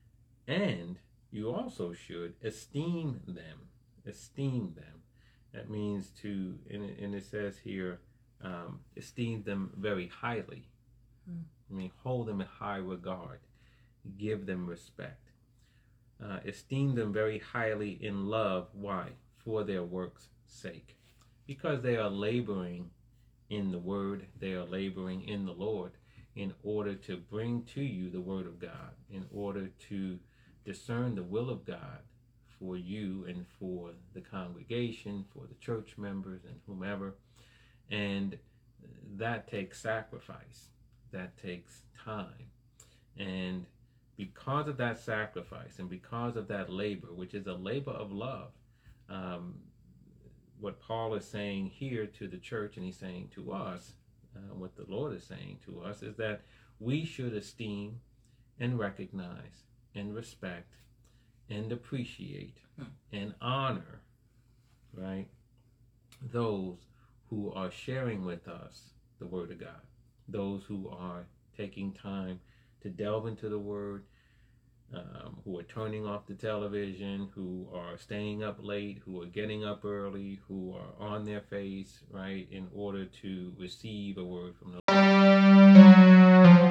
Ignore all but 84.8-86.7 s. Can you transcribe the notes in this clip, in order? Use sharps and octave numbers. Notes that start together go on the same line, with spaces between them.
G3
F#3
F3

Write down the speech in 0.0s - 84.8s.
and you also should esteem them. Esteem them. That means to, and it, and it says here, um, esteem them very highly. Hmm. I mean, hold them in high regard, give them respect. Uh, esteem them very highly in love. Why? For their work's sake. Because they are laboring in the word, they are laboring in the Lord in order to bring to you the word of God, in order to discern the will of God for you and for the congregation, for the church members and whomever. And that takes sacrifice, that takes time. And because of that sacrifice and because of that labor, which is a labor of love, um, what Paul is saying here to the church and he's saying to us, uh, what the Lord is saying to us, is that we should esteem and recognize and respect and appreciate Hmm. and honor, right? those who are sharing with us the Word of God, those who are taking time to delve into the Word, um, who are turning off the television, who are staying up late, who are getting up early, who are on their face, right, in order to receive a word from the